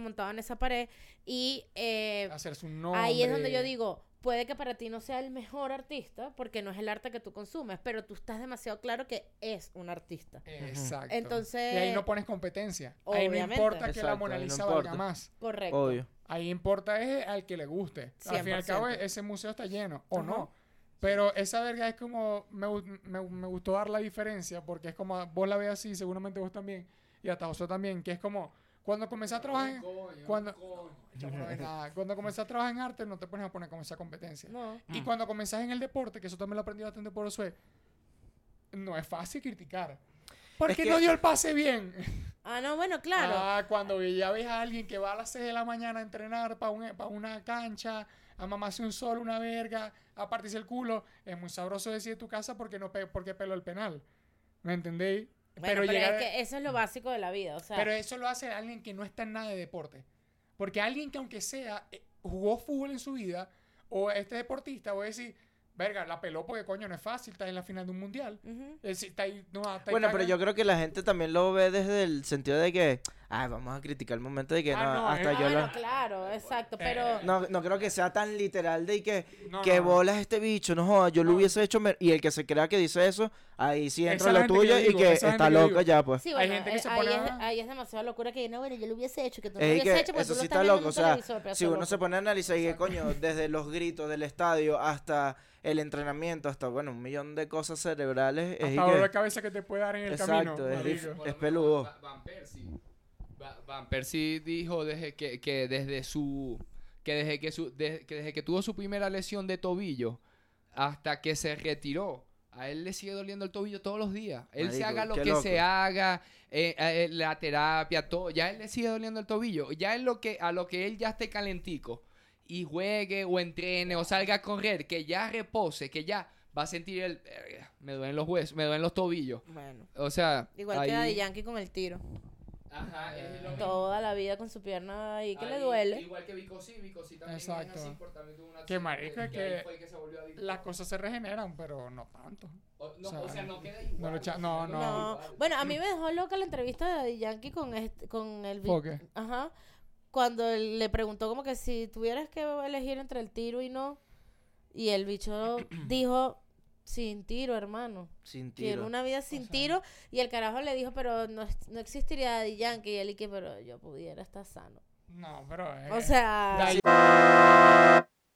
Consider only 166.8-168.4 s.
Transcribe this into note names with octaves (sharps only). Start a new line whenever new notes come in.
E3 B3 F4 C5 D#5 E5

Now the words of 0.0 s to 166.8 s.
montado en esa pared. Y eh, Hacerse un nombre. ahí es donde yo digo, puede que para ti no sea el mejor artista, porque no es el arte que tú consumes, pero tú estás demasiado claro que es un artista. Exacto. Entonces- Y ahí no pones competencia. Ahí no Obviamente. importa que la Mona no Lisa valga más. Correcto. Obvio. Ahí importa es al que le guste. Al fin y al cabo, 100%. ese museo está lleno. O Ajá. no. Pero esa verga es como... Me, me, me gustó dar la diferencia porque es como... Vos la ves así, seguramente vos también. Y hasta José también. Que es como... Cuando comencé a trabajar en... Cuando, no ves nada. cuando comencé a trabajar en arte, no te pones a poner como esa competencia. No. Y cuando comenzás en el deporte, que eso también lo aprendí bastante por Josué, no es fácil criticar. Porque Es que- no dio el pase bien. Ah, no, bueno, claro. Ah, cuando ya ves a alguien que va a las 6 de la mañana a entrenar para una cancha, a mamarse un sol, una verga, a partirse el culo, es muy sabroso decir de tu casa porque no pe- porque peló el penal. ¿Me entendéis? Bueno, pero, llegar- es que eso es lo básico de la vida, o sea, pero eso lo hace alguien que no está en nada de deporte. Porque alguien que aunque sea eh, jugó fútbol en su vida o este deportista, voy a decir, verga, la peló porque coño no es fácil, está en la final de un mundial. Ujú. Es decir, está ahí, no, está ahí Bueno, pero yo creo que la gente también lo ve desde el sentido de que, ah, vamos a criticar el momento de que Ah, no, no, hasta eh, yo lo... claro, exacto, pero No, no creo que sea tan literal de que, No, que no. bolas este bicho, no jodas, yo lo hubiese hecho, mer- y el que se crea que dice eso, ahí sí entra lo tuyo yo y que está digo. ya, pues. sí, Hay bueno, gente que eh, se ahí, pone es, ahí es demasiada locura que no, bueno, yo lo hubiese hecho, que tú no lo que hubiese hecho, porque eso tú lo sí estás está loco, o sea, si uno se loco. pone a analizar y que coño, desde los gritos del estadio hasta el entrenamiento, hasta bueno, un millón de cosas cerebrales, hasta dolor de cabeza que te puede dar en el Exacto, camino. lo es peludo. Va- Van Persie. Va- Van Persie dijo desde que, que desde su que desde que su de- que desde que tuvo su primera lesión de tobillo hasta que se retiró a él le sigue doliendo el tobillo todos los días. Él se haga lo que loco. se haga, eh, eh, la terapia, todo. Ya él le sigue doliendo el tobillo. Ya es lo que, a lo que él ya esté calentico y juegue o entrene o salga a correr, que ya repose, que ya va a sentir el... "Verga, Me duelen los huesos, me duelen los tobillos. Bueno, O sea... igual ahí- que Daddy Yankee con el tiro. Ajá, es lo mismo. Toda la vida con su pierna ahí que le duele. Igual que Vico sí, Vico sí también Exacto. es así, por también tuvo una Que accidente marico, es ahí que fue que se volvió adicto. Las cosas se regeneran, pero no tanto. O, no, o sea, o sea, no queda no igual. lo echa- no, no. No, bueno, a mí me dejó loca la entrevista de Daddy Yankee con este, con el vi- ¿Por qué? Ajá. Cuando él le preguntó como que si tuvieras que elegir entre el tiro y no. Y el bicho dijo, sin tiro, hermano. Sin Quiero tiro. una vida sin tiro. Y el carajo le dijo, pero no, no existiría Daddy Yankee. Y él y que, pero yo pudiera estar sano. No, pero. eh, O sea, Daddy sí.